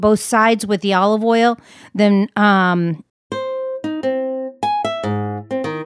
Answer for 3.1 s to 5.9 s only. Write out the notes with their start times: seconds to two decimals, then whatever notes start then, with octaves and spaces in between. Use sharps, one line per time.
3.32 C5
3.84 D#4
4.03 C4
4.63 G#5
4.85 E5
5.03 G#2
5.51 C4
5.64 D#3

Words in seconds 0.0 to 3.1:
both sides with the olive oil. Then um,